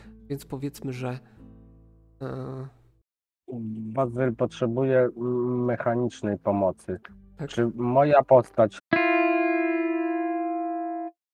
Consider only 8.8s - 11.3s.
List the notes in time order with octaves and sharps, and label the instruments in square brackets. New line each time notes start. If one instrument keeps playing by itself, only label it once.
[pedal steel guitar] E4 F4